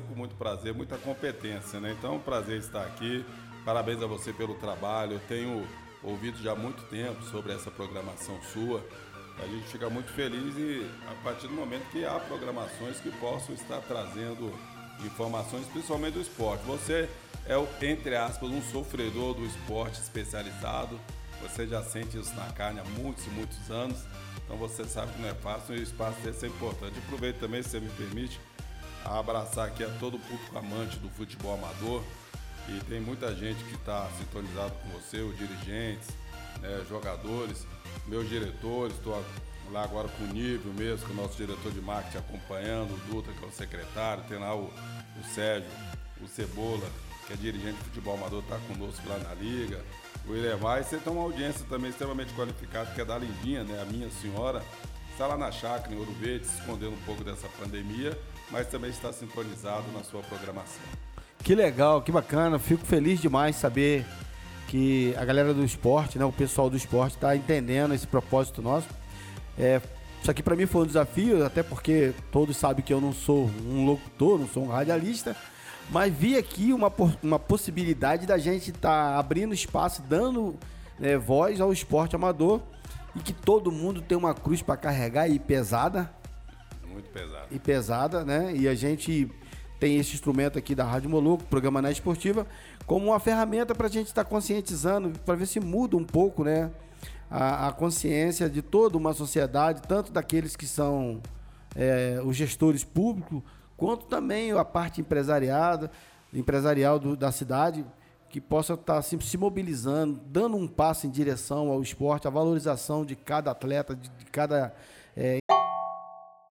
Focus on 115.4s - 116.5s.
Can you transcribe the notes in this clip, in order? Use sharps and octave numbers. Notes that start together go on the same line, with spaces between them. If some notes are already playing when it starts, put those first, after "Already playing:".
E5 F#5 G5 A5 C#6